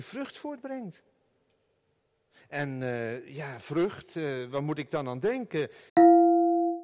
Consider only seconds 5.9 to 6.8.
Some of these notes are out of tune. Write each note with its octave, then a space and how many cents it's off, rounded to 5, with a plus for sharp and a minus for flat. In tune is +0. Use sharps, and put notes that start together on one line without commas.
E4 +35 F5 +0